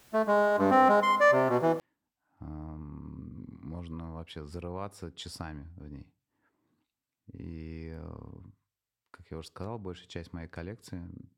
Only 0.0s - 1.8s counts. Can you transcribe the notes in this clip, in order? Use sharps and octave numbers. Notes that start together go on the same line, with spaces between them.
A3
G#3
G2
C4
G#3
C6
D5
C3
B2
E3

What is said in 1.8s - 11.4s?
можно вообще зарываться часами в ней. И, как я уже сказал, большая часть моей коллекции,